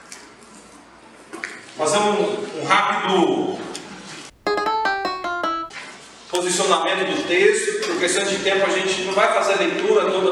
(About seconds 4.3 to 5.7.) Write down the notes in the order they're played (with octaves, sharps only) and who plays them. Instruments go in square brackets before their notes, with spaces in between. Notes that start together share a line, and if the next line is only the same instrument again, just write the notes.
[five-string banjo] G#4
G#4
A4
G4
F#4
F4
E4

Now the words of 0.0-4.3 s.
fazer um, um rápido